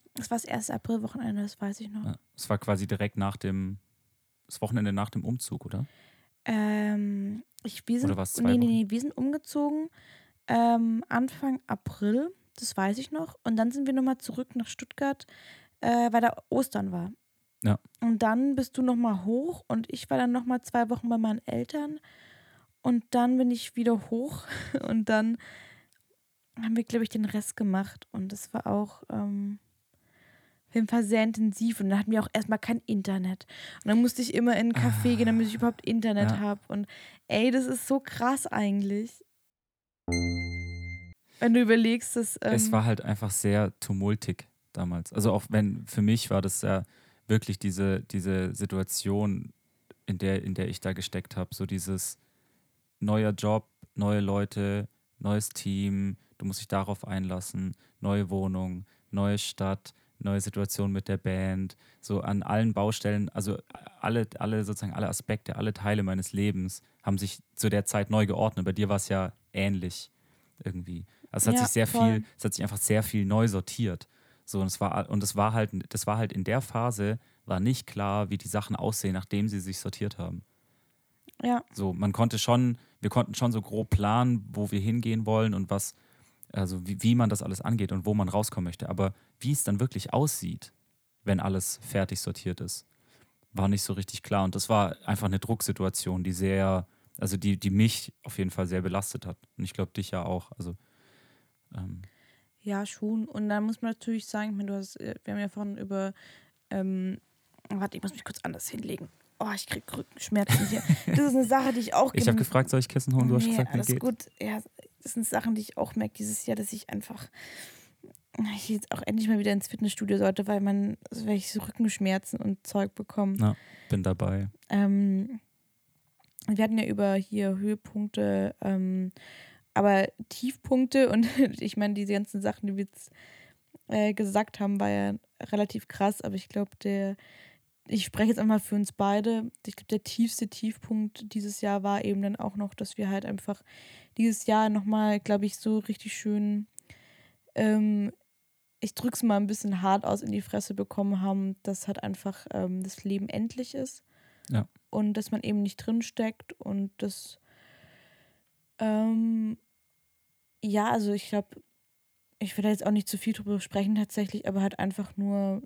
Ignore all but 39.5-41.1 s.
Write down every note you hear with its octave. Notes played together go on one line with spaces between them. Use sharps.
F2 C7